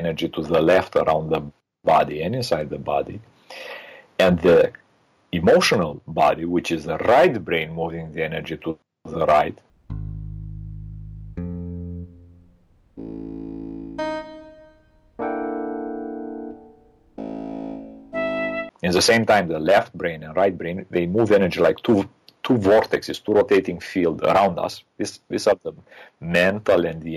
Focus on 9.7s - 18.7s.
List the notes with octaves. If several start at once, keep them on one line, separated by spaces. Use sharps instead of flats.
G#1
F2
A1
D#4
A#3 D4 E4 A4 F#5 G5
A1
G#1 E5